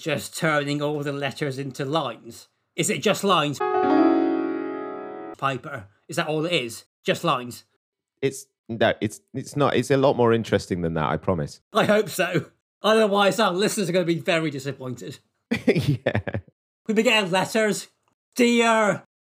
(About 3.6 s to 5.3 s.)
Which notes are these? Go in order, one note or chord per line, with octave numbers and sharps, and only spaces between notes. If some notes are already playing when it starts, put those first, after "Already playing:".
Already playing: F#4 G#4
F#4
C#4
D#4
E4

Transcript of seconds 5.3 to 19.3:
Piper? Is that all it is? Just lines? It's no, it's it's not. It's a lot more interesting than that. I promise. I hope so. Otherwise, our listeners are going to be very disappointed. yeah. We begin letters. Dear